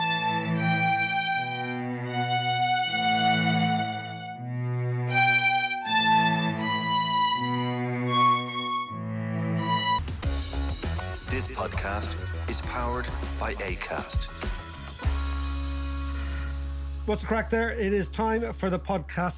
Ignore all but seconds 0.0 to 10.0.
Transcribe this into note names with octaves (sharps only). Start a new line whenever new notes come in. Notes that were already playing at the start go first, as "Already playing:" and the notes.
Already playing: A2 E3 A5
G5
B2
F#5
A2 E3
B2
G5
A2 E3 A5
B5
B2
C#6
C#6
A2 E3
B5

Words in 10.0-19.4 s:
This podcast is powered by ACAST. What's the crack there? It is time for the podcast.